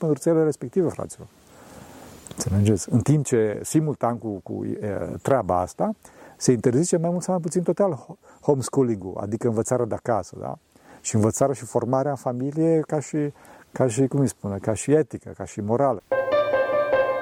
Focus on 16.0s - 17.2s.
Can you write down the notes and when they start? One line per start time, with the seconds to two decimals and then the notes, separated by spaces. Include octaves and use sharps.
16.12 C5
16.32 D5
16.53 C5
16.73 D5
16.93 C5